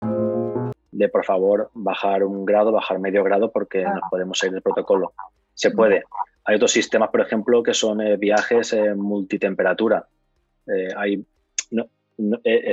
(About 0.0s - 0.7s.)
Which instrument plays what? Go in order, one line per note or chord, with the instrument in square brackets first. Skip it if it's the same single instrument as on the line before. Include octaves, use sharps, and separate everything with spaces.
[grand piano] A2 [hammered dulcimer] G#3 C4 F4
[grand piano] A2
A#2
B2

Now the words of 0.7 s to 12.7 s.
de por favor bajar un grado, bajar medio grado porque no podemos salir del protocolo. Se puede. Hay otros sistemas, por ejemplo, que son eh, viajes multitemperatura. hay,